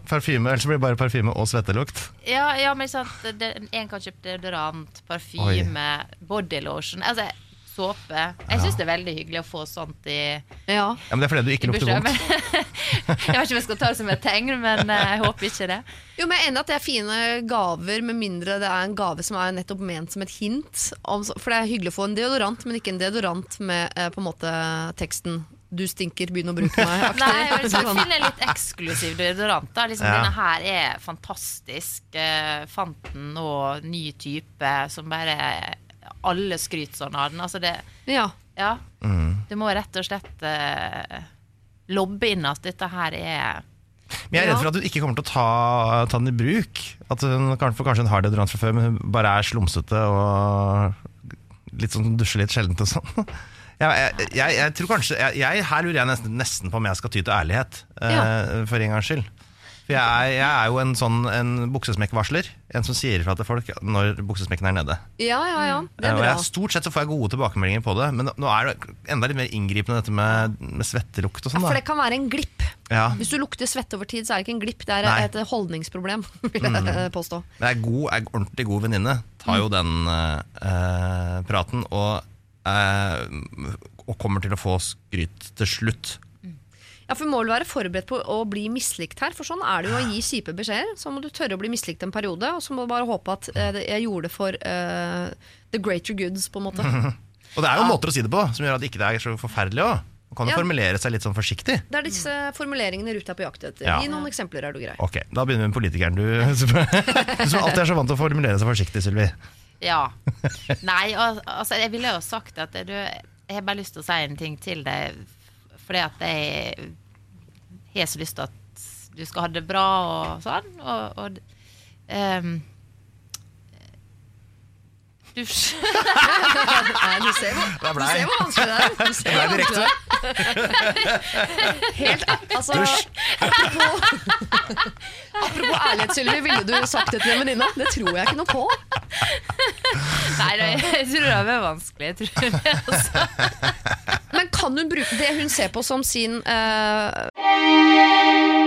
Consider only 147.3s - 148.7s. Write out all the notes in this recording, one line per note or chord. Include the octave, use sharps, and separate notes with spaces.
D#4 G4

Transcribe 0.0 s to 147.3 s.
Parfyme, Ellers blir det bare parfyme og svettelukt. Ja, ja, men sant, det, en kan kjøpe deodorant, parfyme, bodylotion altså såpe. Jeg syns det er veldig hyggelig å få sånt i, Ja. Ja, men Det er fordi du ikke lukter vondt. Jeg vet ikke om jeg skal ta det som et tegn, men eh, jeg håper ikke det. Jo, men jeg er enig at det er fine gaver, med mindre det er en gave som er nettopp ment som et hint. For det er hyggelig å få en deodorant, men ikke en deodorant med eh, på en måte teksten 'du stinker, begynn å bruke meg'. Nei, jeg vil Sånn. finne litt eksklusiv deodorant. Liksom, Ja. Denne her er fantastisk. Uh, fant den nå, ny type, som bare Alle skryter sånn av den. Altså det, Ja. ja, Mm. du må rett og slett uh, lobbe inn at dette her er Men jeg er redd for at hun ikke kommer til å ta, ta den i bruk. At hun, kanskje, for kanskje hun har deodorant fra før, men hun bare er slumsete og litt sånn dusjer litt sjeldent og sånn. Jeg, jeg, jeg, tror kanskje Her lurer jeg nesten, nesten på om jeg skal ty til ærlighet, eh, for en gangs skyld. For jeg, er- jeg er jo en sånn en buksesmekkvarsler. En som sier ifra til folk når buksesmekken er nede. ja, ja, ja. Det er bra. og jeg, stort sett så får jeg gode tilbakemeldinger på det, men nå er det enda litt mer inngripende dette med, med svettelukt og Ja, sånn. for det kan være en glipp. Ja. Hvis du lukter svette over tid, så er det ikke en glipp, det er Nei. et holdningsproblem, vil jeg påstå. Men ei ordentlig god venninne tar jo den uh, praten og, eh, og kommer til å få skryt til slutt. Ja, for Vi må vel være forberedt på å bli mislikt her, for sånn er det jo å gi kjipe beskjeder. Så må du tørre å bli mislikt en periode, og så må du bare håpe at eh, jeg gjorde det for eh, the greater goods, på en måte. Og det er jo måter å si det på som gjør at ikke det er så forferdelig òg. Man kan jo Ja. formulere seg litt sånn forsiktig. Det er disse formuleringene Ruth er på jakt etter. Ja. Gi noen eksempler, er du grei. Ok, Da begynner vi med politikeren. Du, du som alltid er så vant til å formulere seg forsiktig, Sylvi. Ja. Nei, al- altså jeg ville jo sagt at du, jeg har bare lyst til å si en ting til deg. Fordi at jeg har så lyst til at du skal ha det bra og sånn. Og, og ehm, du Nei, du ser hvor, du ser hvor vanskelig det er. Du ser ble hvor vanskelig det er. Helt, altså, apropos, apropos ærlighet, Sylvi. Ville du sagt det til en venninne? Det tror jeg ikke noe på. Nei, jeg tror det er vanskelig. Jeg tror det, altså. Men kan hun bruke det hun ser på som sin eh,